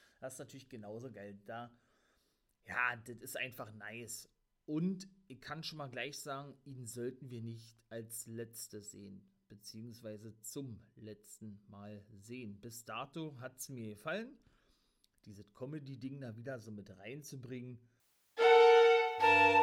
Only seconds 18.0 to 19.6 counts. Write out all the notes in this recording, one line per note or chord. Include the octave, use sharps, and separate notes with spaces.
A4 A#4 F#5
G2 A#4 A5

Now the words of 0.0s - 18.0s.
das ist natürlich genauso geil. Da, ja, das ist einfach nice. Und ich kann schon mal gleich sagen, ihn sollten wir nicht als Letztes sehen, beziehungsweise zum letzten Mal sehen. Bis dato hat es mir gefallen, dieses Comedy-Ding da wieder so mit reinzubringen